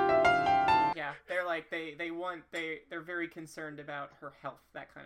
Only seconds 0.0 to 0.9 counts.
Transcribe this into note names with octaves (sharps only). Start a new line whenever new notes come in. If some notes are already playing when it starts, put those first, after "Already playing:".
Already playing: F4 G4
E5
F5
G5
A5